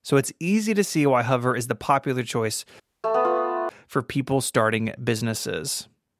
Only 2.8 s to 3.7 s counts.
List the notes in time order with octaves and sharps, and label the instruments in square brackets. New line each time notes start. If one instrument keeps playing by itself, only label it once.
[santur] A3
B3
F4